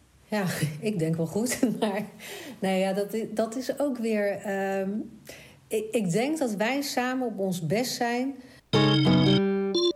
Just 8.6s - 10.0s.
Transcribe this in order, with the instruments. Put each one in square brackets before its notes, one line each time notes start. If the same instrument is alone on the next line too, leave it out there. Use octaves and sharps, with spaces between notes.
[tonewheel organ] C#3 D#4 [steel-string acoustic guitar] G#3 A4 C#5
[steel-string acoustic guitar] F#2 B3
G3
[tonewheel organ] F4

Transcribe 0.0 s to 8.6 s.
Ja, ik denk wel goed. Maar nou ja, dat, dat is ook weer. Um, ik, ik denk dat wij samen op ons best zijn